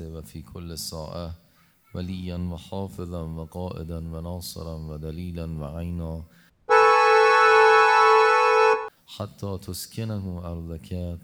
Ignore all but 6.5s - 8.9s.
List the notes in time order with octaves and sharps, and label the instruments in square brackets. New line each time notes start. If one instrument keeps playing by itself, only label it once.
[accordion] A4 B4 G#5 C#6 E6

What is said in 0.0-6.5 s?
وفي كل ساعة وليا وحافظا وقائدا وناصرا ودليلا وعينا